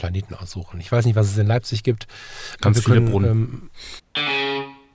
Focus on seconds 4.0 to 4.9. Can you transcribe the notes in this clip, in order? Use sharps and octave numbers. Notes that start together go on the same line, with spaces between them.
D3
C#3